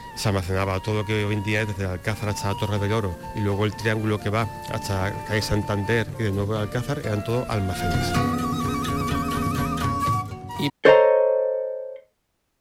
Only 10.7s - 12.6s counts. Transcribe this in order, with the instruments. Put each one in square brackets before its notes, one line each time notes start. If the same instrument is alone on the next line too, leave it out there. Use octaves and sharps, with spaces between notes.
[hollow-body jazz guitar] A4 C5 C#5 D#5 F#5 A#5